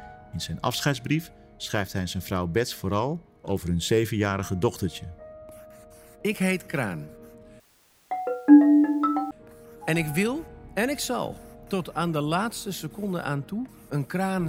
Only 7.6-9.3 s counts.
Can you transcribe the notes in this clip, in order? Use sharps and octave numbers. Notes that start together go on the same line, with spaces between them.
F#5
B4
D4
E5
D#4
E6
G5